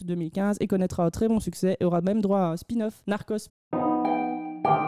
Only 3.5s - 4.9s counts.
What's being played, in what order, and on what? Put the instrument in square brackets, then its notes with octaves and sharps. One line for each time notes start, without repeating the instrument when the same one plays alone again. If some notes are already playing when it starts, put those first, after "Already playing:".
[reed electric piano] F3 D#4 [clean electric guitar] B3
[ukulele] G5
[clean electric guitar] D#3 C4 G4 [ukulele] G5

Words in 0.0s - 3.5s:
2015 et connaîtra un très bon succès et aura même droit à un spin-off Narcos